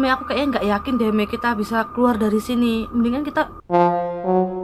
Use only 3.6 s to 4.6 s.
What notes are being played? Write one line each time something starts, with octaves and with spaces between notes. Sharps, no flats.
F3
F#3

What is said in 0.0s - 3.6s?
Meh aku kayaknya nggak yakin deh Meh kita bisa keluar dari sini. Mendingan kita